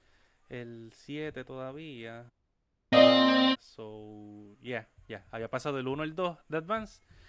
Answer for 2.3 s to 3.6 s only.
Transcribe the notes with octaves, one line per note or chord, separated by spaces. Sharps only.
A#2 C4 D#5